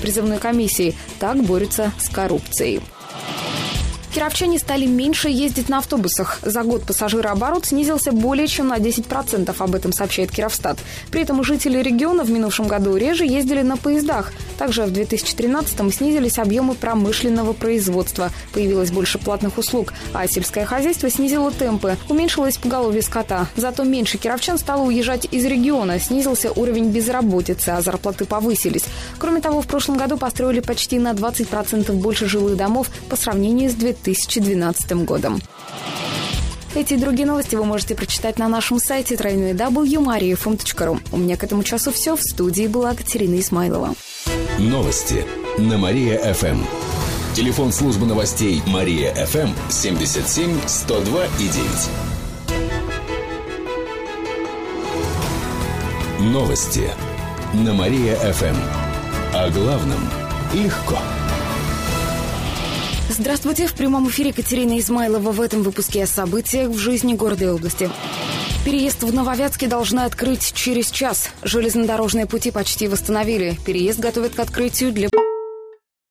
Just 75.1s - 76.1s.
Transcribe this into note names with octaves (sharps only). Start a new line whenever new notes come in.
A4 A#5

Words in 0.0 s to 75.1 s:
призывной комиссии. Так борются с коррупцией. Кировчане стали меньше ездить на автобусах. За год пассажирооборот снизился более чем на 10%, об этом сообщает Кировстат. При этом жители региона в минувшем году реже ездили на поездах. Также в 2013-м снизились объемы промышленного производства. Появилось больше платных услуг, а сельское хозяйство снизило темпы. Уменьшилось поголовье скота. Зато меньше кировчан стало уезжать из региона. Снизился уровень безработицы, а зарплаты повысились. Кроме того, в прошлом году построили почти на 20% больше жилых домов по сравнению с 2000 2012 годом. Эти и другие новости вы можете прочитать на нашем сайте www.mariafm.ru. У меня к этому часу все. В студии была Катерина Исмайлова. Новости на Мария-ФМ. Телефон службы новостей Мария-ФМ 77 102 и 9. Новости на Мария-ФМ. О главном легко. Здравствуйте, в прямом эфире Катерина Измайлова в этом выпуске о событиях в жизни города и области. Переезд в Нововятске должны открыть через час. Железнодорожные пути почти восстановили. Переезд готовят к открытию для